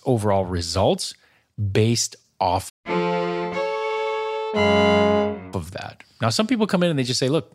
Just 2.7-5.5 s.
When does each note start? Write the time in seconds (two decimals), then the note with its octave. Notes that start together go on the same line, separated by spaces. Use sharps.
2.86 F3 A4
3.54 A4 C#5
4.55 F#2 G#3 F5 B5